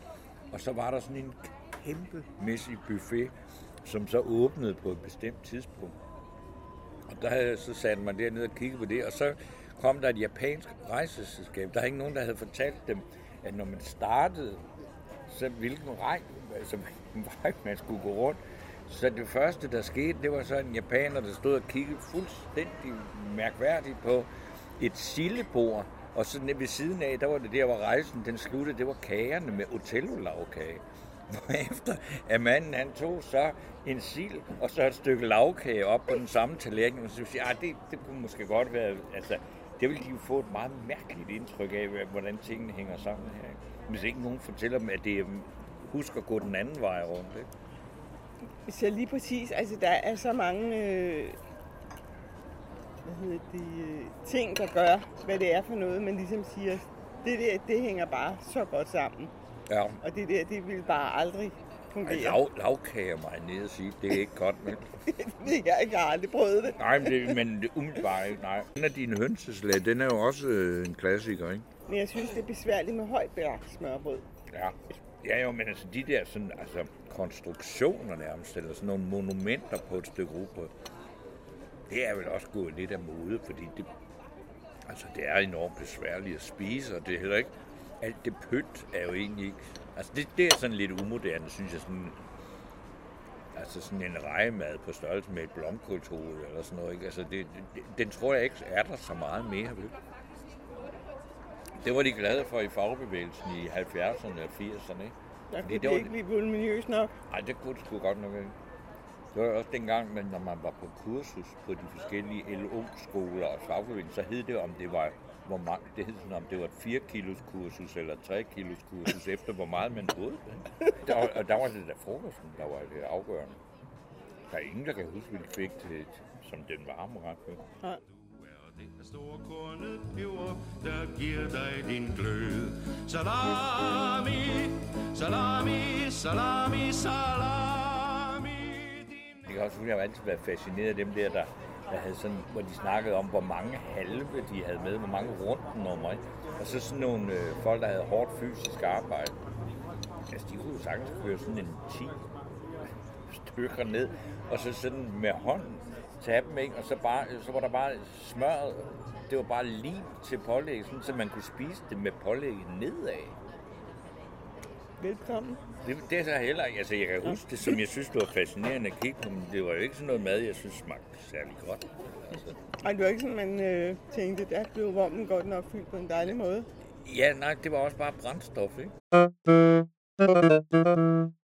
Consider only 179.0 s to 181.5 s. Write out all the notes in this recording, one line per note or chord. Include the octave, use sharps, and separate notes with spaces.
F3
E3
G3
F#3
F3
E3
D#3
E3
F3
E3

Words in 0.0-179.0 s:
Og så var der sådan en kæmpemæssig buffet, som så åbnede på et bestemt tidspunkt. Og der havde, så satte man derned og kiggede på det, og så kom der et japansk rejseselskab. Der er ikke nogen, der havde fortalt dem, at når man startede, så hvilken rej, altså hvilken vej man skulle gå rundt. Så det første, der skete, det var så en japaner, der stod og kiggede fuldstændig mærkværdigt på et sillebord, og så ved siden af, der var det der, hvor rejsen den sluttede, det var kagerne med Otello-lavkage. Efter at manden han tog så en sild og så et stykke lavkage op på den samme tallerken, og så siger jeg, ah, det, det kunne måske godt være, altså, det ville de jo få et meget mærkeligt indtryk af, hvordan tingene hænger sammen her. Hvis ikke nogen fortæller dem, at det øh, er, husk at gå den anden vej rundt. Ikke? Så lige præcis, altså der er så mange øh, hvad hedder det, øh, ting, der gør, hvad det er for noget, man ligesom siger, det der, det hænger bare så godt sammen. Ja. Og det der, det vil bare aldrig fungere. Lav, lavkager mig ned og sige, det er ikke godt, men... det jeg ikke har aldrig prøvet det. Nej, men det, men det umiddelbart ikke, nej. Den af dine hønseslæg, den er jo også øh, en klassiker, ikke? Men jeg synes, det er besværligt med højt smørbrød. Ja. Ja jo, men altså de der sådan, altså, konstruktioner nærmest, eller sådan nogle monumenter på et stykke rugbrød, det er vel også gået lidt af mode, fordi det, altså, det er enormt besværligt at spise, og det er heller ikke, alt det pynt er jo egentlig ikke, altså det, det er sådan lidt umoderne, synes jeg, sådan, altså sådan en rejemad på størrelse med et blomkålshoved eller sådan noget, ikke? Altså det, det, den tror jeg ikke er der så meget mere, vel? Det var de glade for i fagbevægelsen i 70'erne og 80'erne, ikke? Der kunne det det var- ikke blive voluminøst nok. Nej, det kunne det sgu godt nok ikke. Det var også dengang, men når man var på kursus på de forskellige LO-skoler og fagbevægelsen, så hed det, om det var hvor mange, det hed sådan, om det var et 4 kilos kursus eller 3 kilos kursus, efter hvor meget man boede. Der, var- og der var det der frokosten, der var det afgørende. Der er ingen, der kan huske, hvad de fik til, som den varme ret. Nej. Det er storkornet peber, der giver dig din glød. Salami, salami, salami, salami. Jeg kan også huske, at jeg altid været fascineret af dem der, der, der havde sådan, hvor de snakkede om, hvor mange halve de havde med, hvor mange rundnumre, ikke? Og så sådan nogle øh, folk, der havde hårdt fysisk arbejde. Altså, de kunne jo sagtens køre sådan en 10 stykker ned, og så sådan med hånden tage dem, ikke? Og så, bare, så var der bare smøret, det var bare lim til pålæg, sådan, så man kunne spise det med pålæg nedad. Velkommen. Det, det er så heller ikke. Altså, jeg kan huske det, som jeg synes, det var fascinerende at kigge på, men det var jo ikke sådan noget mad, jeg synes smagte særlig godt. Altså, Og det var ikke sådan, man øh, tænkte, der blev vommen godt nok fyldt på en dejlig måde. ja, nej, det var også bare brændstof, ikke?